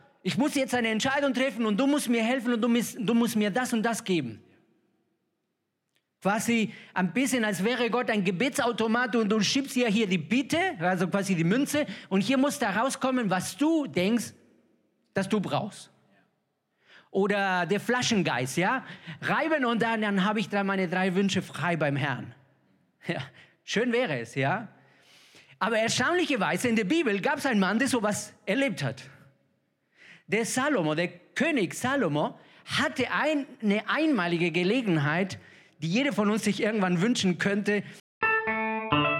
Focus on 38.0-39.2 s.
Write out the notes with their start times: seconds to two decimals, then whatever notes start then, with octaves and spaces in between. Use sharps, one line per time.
38.23 A4
38.47 A3
38.92 D3
39.05 E5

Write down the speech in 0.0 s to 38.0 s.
ich muss jetzt eine Entscheidung treffen und du musst mir helfen und du musst, du musst mir das und das geben. Quasi ein bisschen, als wäre Gott ein Gebetsautomat und du schiebst ja hier die Bitte, also quasi die Münze, und hier muss da rauskommen, was du denkst, dass du brauchst. Oder der Flaschengeist, ja? Reiben und dann, dann habe ich da meine drei Wünsche frei beim Herrn. Ja, schön wäre es, ja? Aber erstaunlicherweise in der Bibel gab es einen Mann, der sowas erlebt hat. Der Salomo, der König Salomo, hatte eine einmalige Gelegenheit, die jeder von uns sich irgendwann wünschen könnte,